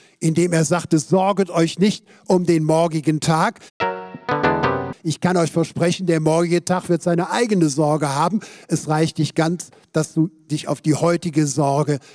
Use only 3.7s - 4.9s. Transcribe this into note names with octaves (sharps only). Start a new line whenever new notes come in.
F#3 A#4 E5
D3 B3
E2 D3 G#3 B3 D4
F#2 C3 B3 G4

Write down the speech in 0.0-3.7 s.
indem er sagte, sorget euch nicht um den morgigen Tag.